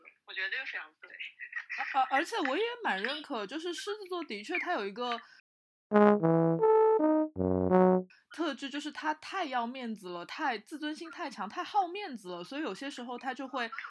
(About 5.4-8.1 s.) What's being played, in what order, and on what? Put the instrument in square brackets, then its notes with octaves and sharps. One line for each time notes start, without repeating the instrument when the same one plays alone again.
[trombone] G#3
E3
A4
D#4
F#2
F#3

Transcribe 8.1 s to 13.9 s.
特质，就是他太要面子了，太自尊心太强，太好面子了，所以有些时候他就会